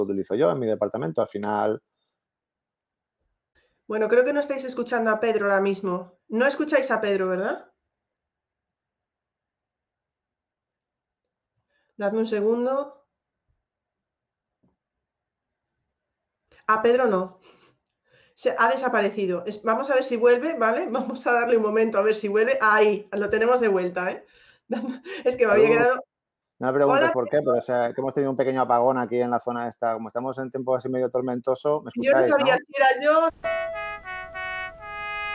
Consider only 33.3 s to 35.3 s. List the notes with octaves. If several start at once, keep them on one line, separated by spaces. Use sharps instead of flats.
F#4 E5
G#4
F#4
F#4
G#4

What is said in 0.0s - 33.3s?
lo utilizo yo en mi departamento, al final... Bueno, creo que no estáis escuchando a Pedro ahora mismo. No escucháis a Pedro, ¿verdad? Dadme un segundo. A Pedro no. se ha desaparecido. vamos a ver si vuelve, ¿vale? Vamos a darle un momento a ver si vuelve. Ahí, lo tenemos de vuelta, ¿eh? Es que me había quedado no me preguntes por qué, pero o sea, que hemos tenido un pequeño apagón aquí en la zona esta. Como estamos en tiempo así medio tormentoso, ¿me escucháis, Yo no sabía si era yo,